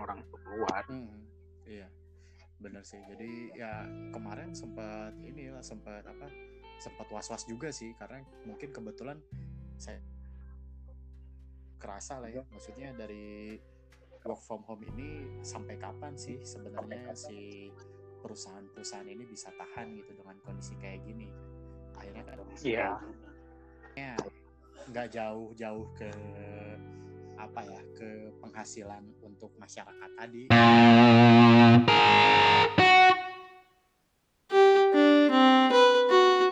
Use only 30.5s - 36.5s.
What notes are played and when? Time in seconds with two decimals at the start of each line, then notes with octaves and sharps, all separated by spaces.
30.51 A#2
31.88 G#4 A#4
32.79 F#4
34.52 G4
34.94 D4
35.31 C4
35.72 B4
36.10 F#4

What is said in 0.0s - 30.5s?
orang untuk keluar. Hmm, iya, benar sih. Jadi ya kemarin sempat inilah sempat apa? Sempat was-was juga sih karena mungkin kebetulan saya kerasa lah ya maksudnya dari work from home ini sampai kapan sih sebenarnya si perusahaan-perusahaan ini bisa tahan gitu dengan kondisi kayak gini akhirnya kan Iya. ya nggak jauh-jauh ke apa ya ke penghasilan untuk masyarakat tadi